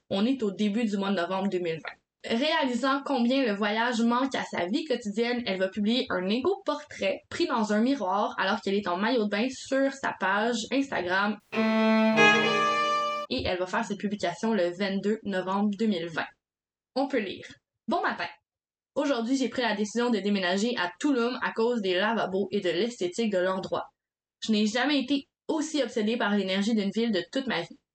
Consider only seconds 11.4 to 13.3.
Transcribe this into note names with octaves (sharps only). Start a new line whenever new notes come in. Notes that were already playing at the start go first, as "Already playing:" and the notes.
A3
D#3 G#4
D5